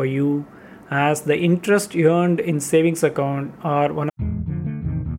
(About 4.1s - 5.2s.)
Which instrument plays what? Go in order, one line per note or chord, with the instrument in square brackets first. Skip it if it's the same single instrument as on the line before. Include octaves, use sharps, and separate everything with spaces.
[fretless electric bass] D#1 A1 E2 G#3
F1 D3 F3
D3 A3
A1 E2 C3 D#3
F1 D#2 A#2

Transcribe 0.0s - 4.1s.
you as the interest earned in savings account are one